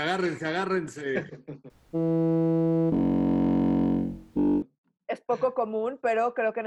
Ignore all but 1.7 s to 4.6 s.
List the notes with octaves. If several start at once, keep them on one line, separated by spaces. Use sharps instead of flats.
E3
F#1
G1